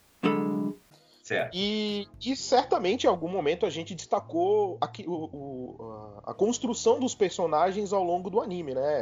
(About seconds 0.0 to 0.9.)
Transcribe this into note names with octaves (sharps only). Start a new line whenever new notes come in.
C2 D3 F#3 G#3 A4 B5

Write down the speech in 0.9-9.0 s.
Certo. E, e certamente em algum momento a gente destacou a, o, o, a, construção dos personagens ao longo do anime, né?